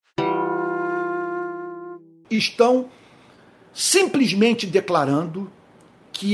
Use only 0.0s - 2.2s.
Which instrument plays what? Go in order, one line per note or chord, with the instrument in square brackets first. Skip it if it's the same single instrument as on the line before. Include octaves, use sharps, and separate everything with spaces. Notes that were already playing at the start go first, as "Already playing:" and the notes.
[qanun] E3 G3 F#5 [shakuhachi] F4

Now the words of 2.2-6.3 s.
estão simplesmente declarando que